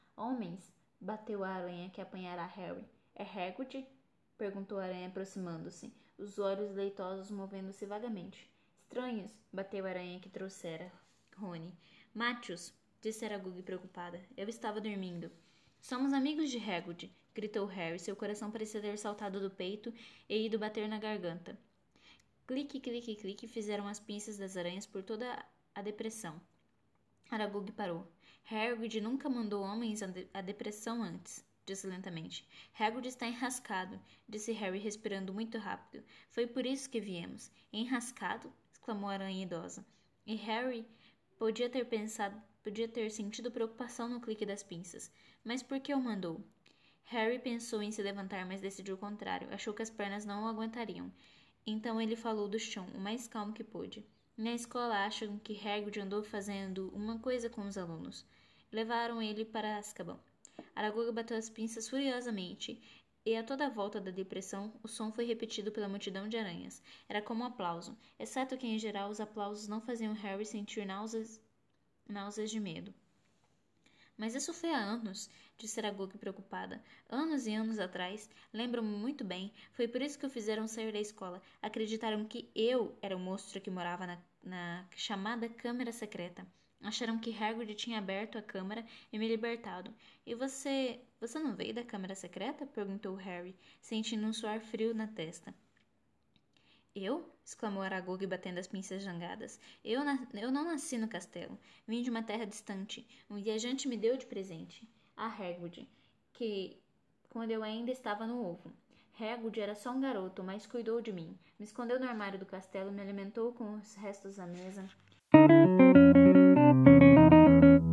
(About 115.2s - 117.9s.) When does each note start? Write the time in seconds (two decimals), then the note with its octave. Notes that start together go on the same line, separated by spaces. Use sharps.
115.34 D3 D#4
115.49 E4
115.64 F#3
115.79 C4
115.95 F2 C#4
116.15 C#4
116.26 F#3
116.35 C#4
116.56 C3 D4
116.86 E2 C#4
117.01 C#4
117.17 E2 D#4
117.32 D#4
117.47 E2 C#4
117.62 C#4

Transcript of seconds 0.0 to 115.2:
Homens! bateu a aranha que apanhara Harry. É Hagrid? perguntou a aranha aproximando-se, os olhos leitosos movendo-se vagamente. Estranhos, bateu a aranha que trouxera Rony. Matius, disse Aragog preocupada. Eu estava dormindo. Somos amigos de Hagrid. gritou Harry. Seu coração parecia ter saltado do peito e ido bater na garganta. Clique, clique, clique fizeram as pinças das aranhas por toda a depressão. Aragog parou. Hagrid nunca mandou homens à depressão antes disse lentamente. Hagrid está enrascado, disse Harry respirando muito rápido. Foi por isso que viemos. Enrascado? Exclamou a aranha idosa. E Harry podia ter pensado, podia ter sentido preocupação no clique das pinças. Mas por que o mandou? Harry pensou em se levantar, mas decidiu o contrário. Achou que as pernas não o aguentariam. Então ele falou do chão, o mais calmo que pôde. Na escola acham que Hagrid andou fazendo uma coisa com os alunos. Levaram ele para Azkaban. Aragog bateu as pinças furiosamente, e a toda a volta da depressão o som foi repetido pela multidão de aranhas. Era como um aplauso, exceto que em geral os aplausos não faziam Harry sentir náuseas, náuseas de medo. Mas isso foi há anos, disse Aragog preocupada. Anos e anos atrás, lembro-me muito bem, foi por isso que o fizeram sair da escola. Acreditaram que eu era o monstro que morava na, na chamada Câmara Secreta. Acharam que Hagrid tinha aberto a câmara e me libertado. E você. Você não veio da câmara secreta? perguntou Harry, sentindo um suor frio na testa. Eu? exclamou Aragog batendo as pinças jangadas. Eu, na... eu não nasci no castelo. Vim de uma terra distante. Um viajante me deu de presente. A Hagrid, que. quando eu ainda estava no ovo. Hagrid era só um garoto, mas cuidou de mim. Me escondeu no armário do castelo, me alimentou com os restos da mesa.